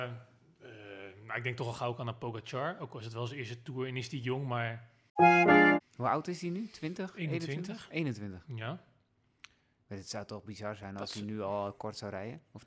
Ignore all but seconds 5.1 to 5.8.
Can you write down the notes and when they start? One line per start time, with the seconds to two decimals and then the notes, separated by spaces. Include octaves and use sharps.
5.18 F3 F5 G#5
5.45 G#3 D4 G#4 D5 F5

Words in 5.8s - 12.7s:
Hoe oud is hij nu? 20? 21. 21. ja. Maar Het zou toch bizar zijn als Dat hij nu al kort zou rijden, of